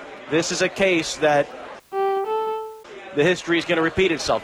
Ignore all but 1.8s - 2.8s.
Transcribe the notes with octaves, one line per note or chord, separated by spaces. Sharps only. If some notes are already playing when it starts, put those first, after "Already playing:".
G4
A4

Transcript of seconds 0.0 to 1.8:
This is a case that